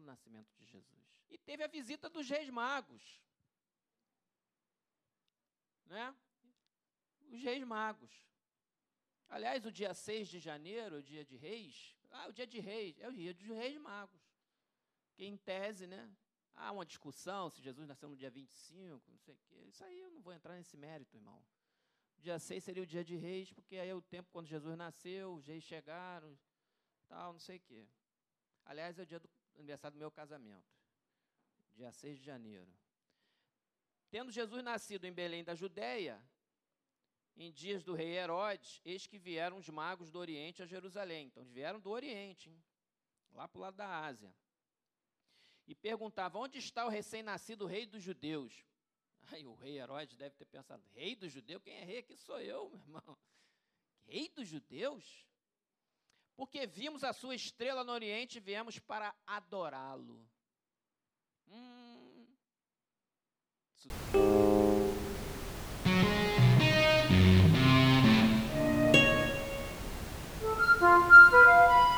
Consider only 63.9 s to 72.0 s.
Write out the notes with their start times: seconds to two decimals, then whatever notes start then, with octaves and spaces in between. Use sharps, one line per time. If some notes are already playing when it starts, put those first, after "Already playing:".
64.14 G#2 G4
65.86 F#3
66.03 G#3
66.38 B1
66.60 D#4
67.10 F#2
67.54 C3
68.04 A2
68.51 A#2 D3 D#5
68.94 C#5
70.40 A4
70.58 F6
70.80 F4
71.09 F6
71.31 B4
71.46 F5
71.67 B5